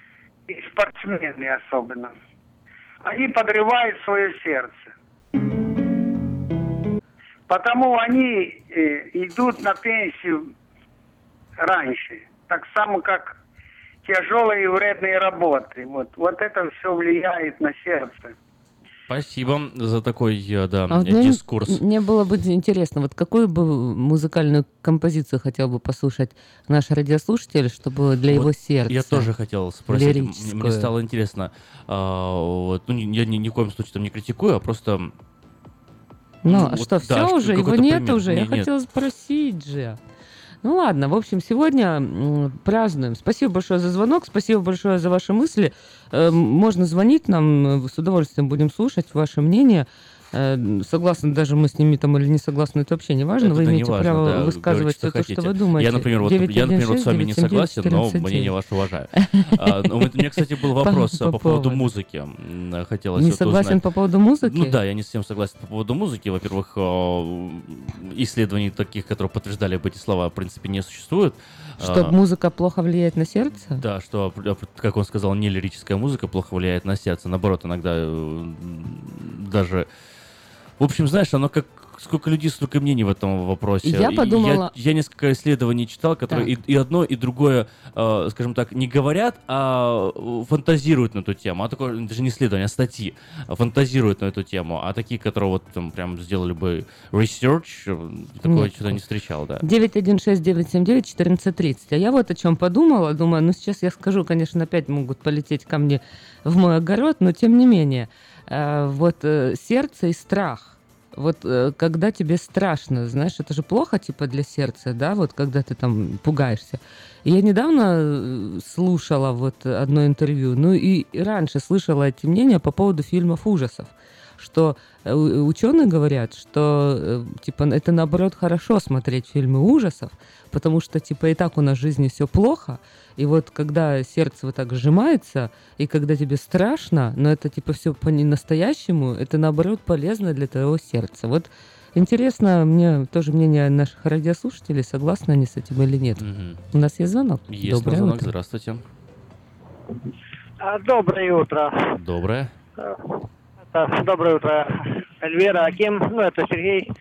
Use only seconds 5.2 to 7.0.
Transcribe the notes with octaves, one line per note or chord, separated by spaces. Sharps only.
C3 G#3 C4 C#4
A#1 D#2 A3
F#3 A#3 B3 C#4
F1
C2 E3
D1 G#3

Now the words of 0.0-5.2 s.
и спортсмены особенно, они подрывают свое сердце.